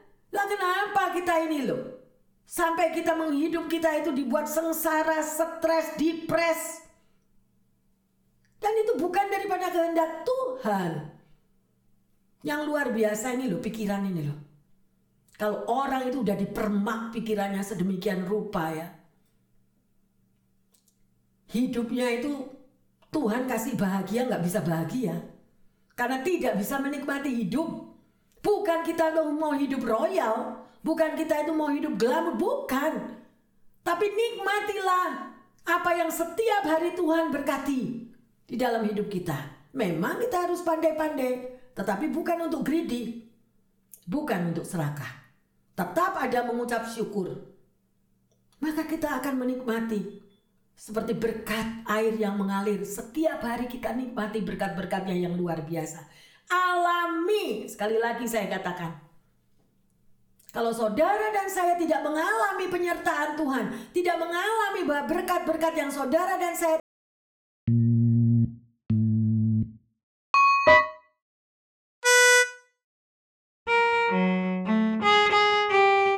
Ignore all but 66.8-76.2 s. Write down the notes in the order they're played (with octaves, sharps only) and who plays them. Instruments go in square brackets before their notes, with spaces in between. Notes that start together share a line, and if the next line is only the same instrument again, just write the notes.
[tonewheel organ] A#2
A2
[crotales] C#6
[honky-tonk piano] D#5 [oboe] B5
[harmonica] B4
[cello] A#4
F#3
A3
G#4
G#4
G4